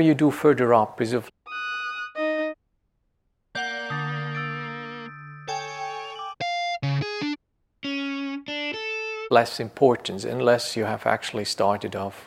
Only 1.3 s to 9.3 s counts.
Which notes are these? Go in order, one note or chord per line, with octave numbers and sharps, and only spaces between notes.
D#6 F#6
D#4 D#5
A#3 D5 F#5 G6 G7
D3 D#6 A6
E6 A6 D7
A4 C#5 G5 G#5
D6 F#7
F5
C#3
G#4
D4
C#4
D4
A4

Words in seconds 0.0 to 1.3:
you do further up is of